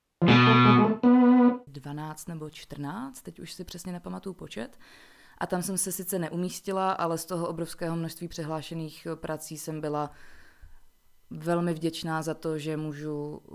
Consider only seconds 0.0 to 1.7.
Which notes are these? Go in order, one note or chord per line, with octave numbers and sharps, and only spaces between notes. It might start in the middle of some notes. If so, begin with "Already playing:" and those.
F3
B2 G#3
A3
G#3
G#3
A3
B3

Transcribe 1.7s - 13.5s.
12 nebo 14, teď už si přesně nepamatuju počet. A tam jsem se sice neumístila, ale z toho obrovského množství přihlášených prací jsem byla velmi vděčná za to, že můžu